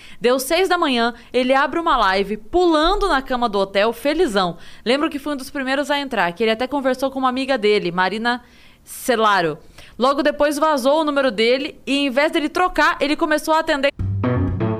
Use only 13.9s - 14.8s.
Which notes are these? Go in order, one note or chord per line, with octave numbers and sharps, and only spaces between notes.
G2
B2
F#2
F#2
A2